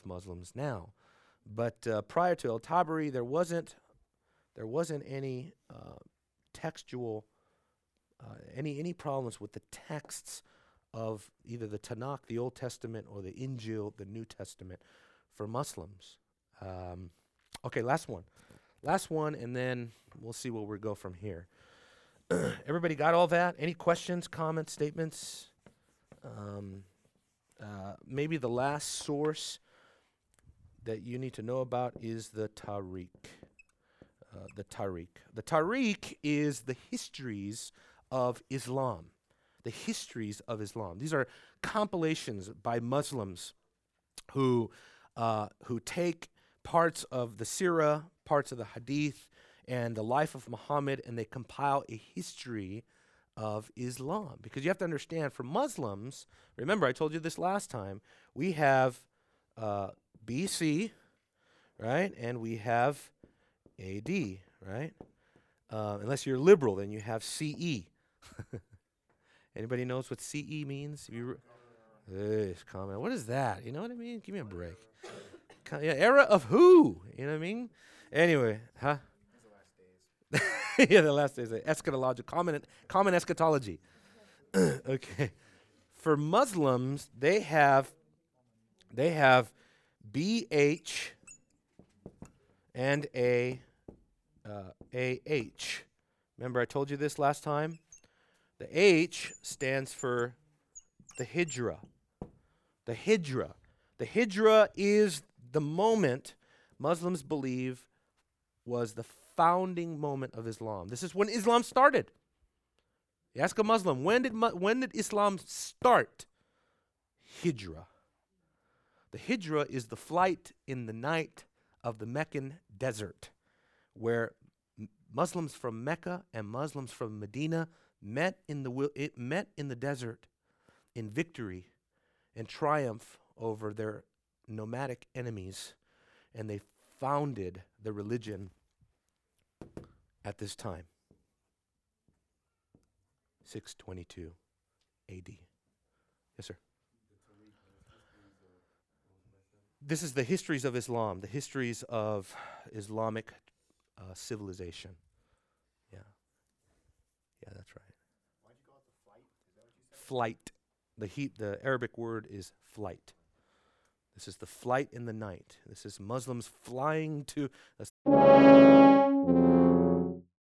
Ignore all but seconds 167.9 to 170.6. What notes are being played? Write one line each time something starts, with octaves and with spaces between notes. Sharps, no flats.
D2 C#3 E3 G3 C#4
F2 C#3 F#3 C4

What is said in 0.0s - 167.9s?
Muslims now. But uh, prior to El Tabari, there wasn't there wasn't any uh, textual uh, any any problems with the texts of either the Tanakh, the Old Testament, or the Injil, the New Testament, for Muslims. Um, okay, last one, last one, and then we'll see where we go from here. Everybody got all that? Any questions, comments, statements? Um, uh, maybe the last source that you need to know about is the Tarikh. Uh, the Tarikh. The Tarikh is the histories of Islam. The histories of Islam. These are compilations by Muslims who uh, who take parts of the Sirah, parts of the Hadith, and the life of Muhammad, and they compile a history of Islam. Because you have to understand, for Muslims, remember I told you this last time, we have uh, BC, right, and we have AD, right. Uh, unless you're liberal, then you have CE. Anybody knows what CE means? If you re- comment. What is that? You know what I mean? Give me a break. Yeah, era of who? You know what I mean? Anyway, huh? yeah, the last days. Eschatology, common, common eschatology. okay. For Muslims, they have they have BH and a AH. Remember, I told you this last time? The H stands for the Hijra. The Hijra. The Hijra is the moment Muslims believe was the founding moment of Islam. This is when Islam started. You ask a Muslim, when did, when did Islam start? Hijra. The Hijra is the flight in the night of the Meccan desert, where m- Muslims from Mecca and Muslims from Medina met in the wil- it met in the desert in victory and triumph over their nomadic enemies, and they founded the religion at this time. 622 AD. Yes, sir. This is the histories of Islam, the histories of Islamic uh, civilization. Yeah. Yeah, that's right. Why'd you call it the flight? Is that what you said? Flight. The heat the Arabic word is flight. This is the flight in the night. This is Muslims flying to that's